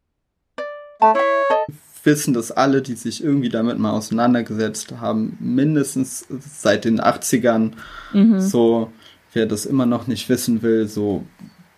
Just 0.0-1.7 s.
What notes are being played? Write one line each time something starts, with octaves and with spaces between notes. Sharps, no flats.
D5
A3 A5
E4 C#5 E5
A4 D#5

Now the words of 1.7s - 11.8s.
wissen das alle, die sich irgendwie damit mal auseinandergesetzt haben, mindestens seit den 80ern. Mhm. So, wer das immer noch nicht wissen will, so